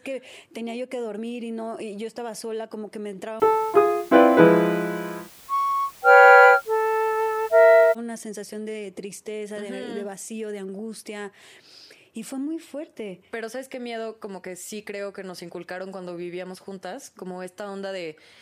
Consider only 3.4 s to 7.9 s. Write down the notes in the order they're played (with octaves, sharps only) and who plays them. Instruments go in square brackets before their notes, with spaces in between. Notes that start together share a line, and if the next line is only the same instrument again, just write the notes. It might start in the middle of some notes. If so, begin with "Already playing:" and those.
[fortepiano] A4
F4 G#4 D#6
C4 E4 F4 B4 D5 G5
F3 G#3 E4 B4
[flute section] C#6
B4 C#5 G5 F6
A4
A#4 E5